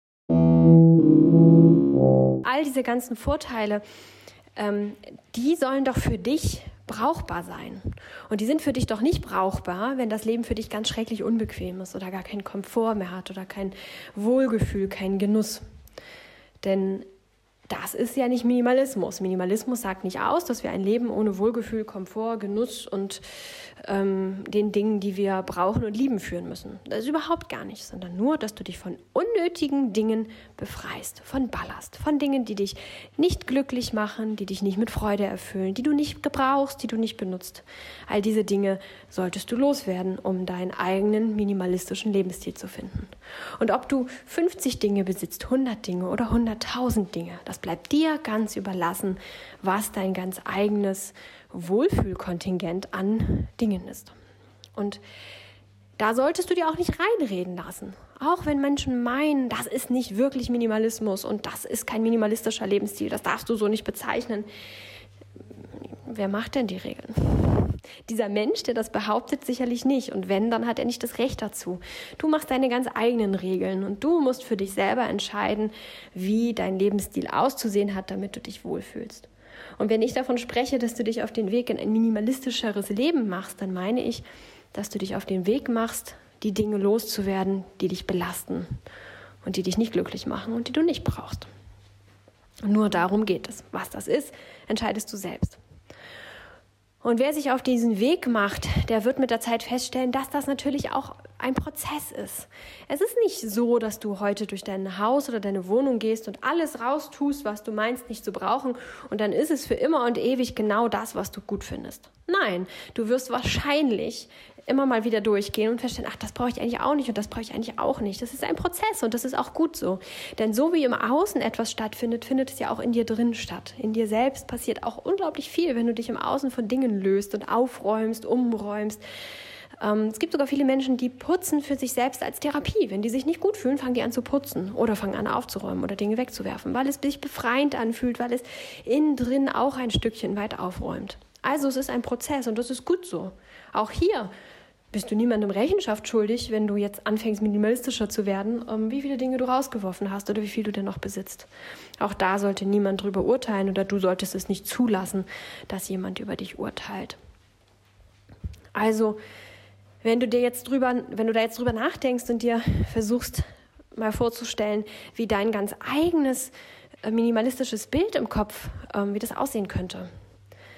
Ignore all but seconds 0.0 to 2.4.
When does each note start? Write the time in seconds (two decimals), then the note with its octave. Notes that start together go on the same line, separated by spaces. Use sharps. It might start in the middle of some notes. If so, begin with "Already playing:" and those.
0.29 E2
0.64 E3
0.98 C#2 D#3
1.27 E3
1.94 C2